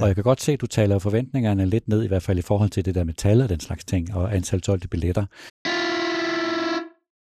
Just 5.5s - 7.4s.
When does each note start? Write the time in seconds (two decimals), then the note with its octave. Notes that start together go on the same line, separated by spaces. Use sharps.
5.66 E4 F4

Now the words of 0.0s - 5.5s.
Og jeg kan godt se, at du taler forventningerne lidt ned, i hvert fald i forhold til det der metal og den slags ting, og antal solgte billetter.